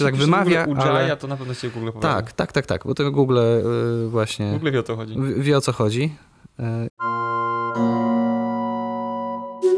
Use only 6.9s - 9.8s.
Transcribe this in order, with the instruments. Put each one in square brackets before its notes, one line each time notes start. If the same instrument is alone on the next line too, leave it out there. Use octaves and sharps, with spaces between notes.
[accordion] A#2 C6 F6
[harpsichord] A#2 [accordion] F#3 B5
[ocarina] F#4